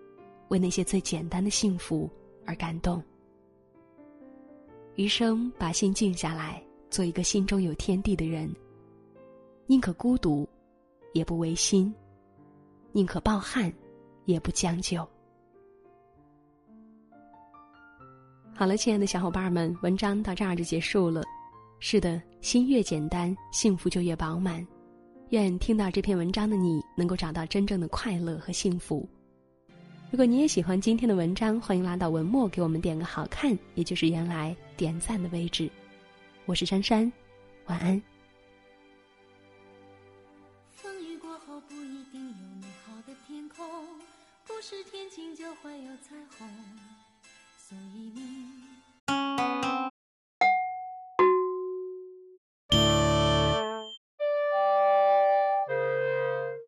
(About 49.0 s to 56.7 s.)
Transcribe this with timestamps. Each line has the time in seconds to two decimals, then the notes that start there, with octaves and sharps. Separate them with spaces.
49.08 C#4
49.38 B3
49.63 C4
50.41 F#5
51.19 F#4
52.72 D2 A2 A3 D5 G7
54.20 D5
54.52 G5
55.69 C#3 A#4 C5